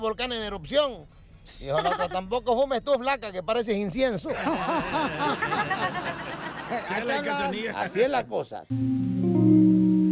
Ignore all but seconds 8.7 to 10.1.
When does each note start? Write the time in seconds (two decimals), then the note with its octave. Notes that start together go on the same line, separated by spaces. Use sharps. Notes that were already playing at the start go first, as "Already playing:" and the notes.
Already playing: A#2 C4
8.81 A#2
8.99 F#3
9.17 F#3
9.23 F4
9.35 F#3 D#4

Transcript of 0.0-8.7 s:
volcán en erupción. Y dijo la otra, tampoco fumes tú, flaca, que pareces incienso. Así es la cosa.